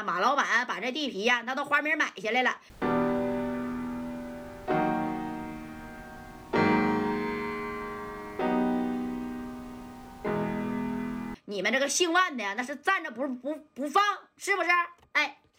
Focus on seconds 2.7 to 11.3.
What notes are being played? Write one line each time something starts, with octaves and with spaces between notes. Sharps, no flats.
E2 B2 G3 B3 D4
D#3 F#3 A#3 D#4 F#4
G#2 D#3 F#3 A#3
F#3 B3 D#4 G4
E2 B2 G#3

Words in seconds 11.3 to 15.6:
你们这个姓万的，那是站着不不不放，是不是？哎，